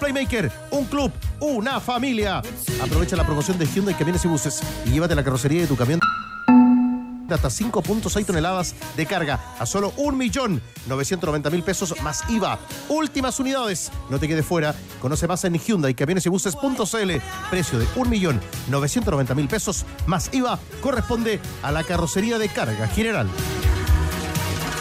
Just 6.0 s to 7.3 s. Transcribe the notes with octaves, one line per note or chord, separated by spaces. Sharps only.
E6 F6
B3 A5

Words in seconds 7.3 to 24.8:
de hasta 5.6 toneladas de carga a solo 1.990.000 pesos más IVA. Últimas unidades. No te quedes fuera. Conoce más en Hyundai Camiones y Buses.cl. Precio de 1.990.000 pesos más IVA corresponde a la carrocería de carga general.